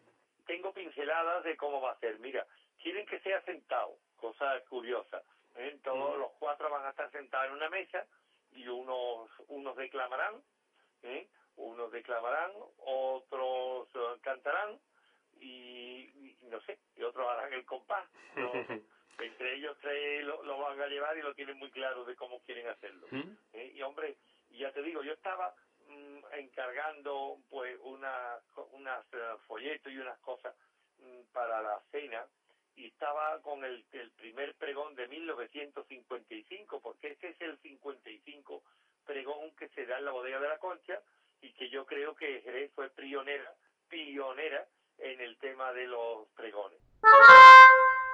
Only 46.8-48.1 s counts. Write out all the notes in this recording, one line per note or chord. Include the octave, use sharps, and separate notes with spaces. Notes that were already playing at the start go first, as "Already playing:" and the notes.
A4
C#5
A#4
C5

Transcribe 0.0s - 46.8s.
Tengo pinceladas de cómo va a ser. Mira, quieren que sea sentado, cosa curiosa. ¿Eh? Todos mm. los cuatro van a estar sentados en una mesa y unos, unos declamarán, ¿eh? unos declamarán, otros uh, cantarán y, y, no sé, y otros harán el compás. No, entre ellos tres lo, lo, van a llevar y lo tienen muy claro de cómo quieren hacerlo. ¿Mm? ¿Eh? Y hombre, ya te digo, yo estaba mm, encargando pues una, unas uh, folletos y unas cosas mm, para la cena y estaba con el, el primer pregón de 1955, porque este es el 55 pregón que se da en la bodega de la Concha y que yo creo que Jerez fue pionera, pionera en el tema de los pregones.